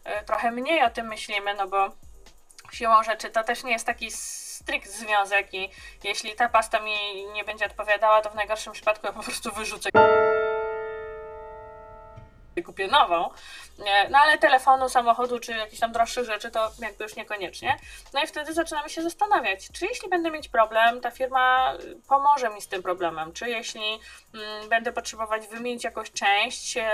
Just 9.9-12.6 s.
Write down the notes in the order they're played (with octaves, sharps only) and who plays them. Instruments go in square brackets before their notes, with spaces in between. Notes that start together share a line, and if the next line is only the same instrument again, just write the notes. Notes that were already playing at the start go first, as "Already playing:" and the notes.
[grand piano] A4 D#5 E5 A5 F6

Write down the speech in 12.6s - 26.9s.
i kupię nową. No ale telefonu, samochodu czy jakichś tam droższych rzeczy to jakby już niekoniecznie. No i wtedy zaczynamy się zastanawiać, czy jeśli będę mieć problem, ta firma pomoże mi z tym problemem, czy jeśli mm, będę potrzebować wymienić jakąś część,